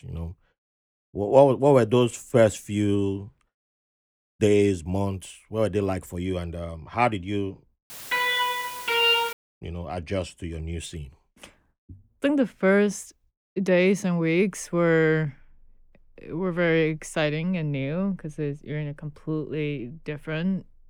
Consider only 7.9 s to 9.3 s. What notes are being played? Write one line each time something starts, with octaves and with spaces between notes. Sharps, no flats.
B4
A#4